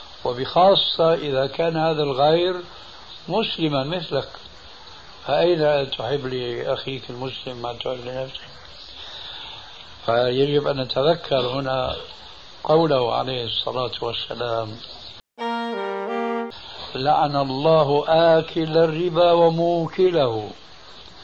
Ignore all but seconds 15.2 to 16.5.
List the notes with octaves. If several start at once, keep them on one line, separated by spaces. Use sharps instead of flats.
A#3 A#4
G3
A#3 G4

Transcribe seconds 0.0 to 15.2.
وبخاصة إذا كان هذا الغير مسلما مثلك. فأين تحب لأخيك المسلم ما تحب لنفسك فيجب أن نتذكر هنا قوله عليه الصلاة والسلام